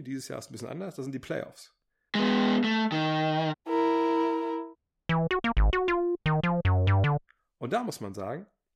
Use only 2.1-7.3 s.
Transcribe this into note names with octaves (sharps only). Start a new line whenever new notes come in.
G#3 B3
A3
D#3
E4 A#4
E3
F#4
A#3
G#1
F#4
F4
D#3
F3
F#2
G2
D3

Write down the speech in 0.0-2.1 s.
Dieses Jahr ist ein bisschen anders. Das sind die Playoffs.